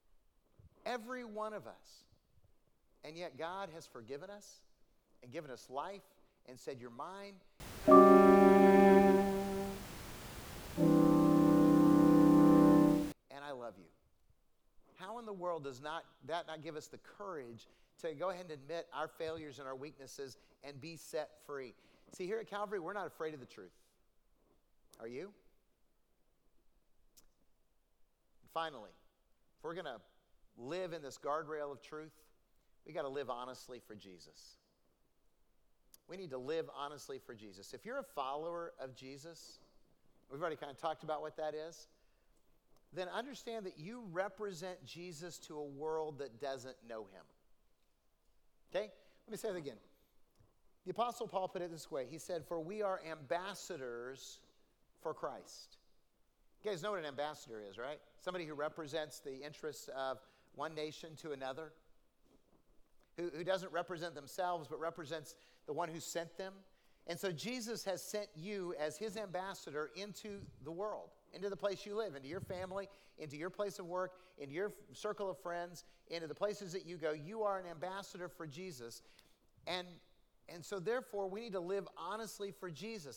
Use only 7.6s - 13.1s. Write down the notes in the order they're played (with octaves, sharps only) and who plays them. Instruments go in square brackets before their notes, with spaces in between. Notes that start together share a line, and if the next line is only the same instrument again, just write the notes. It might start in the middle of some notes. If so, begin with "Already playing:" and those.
[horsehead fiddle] G3 [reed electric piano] C#4 F#4 [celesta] D#5 D6
[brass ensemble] E3 G3 B3 C4 D4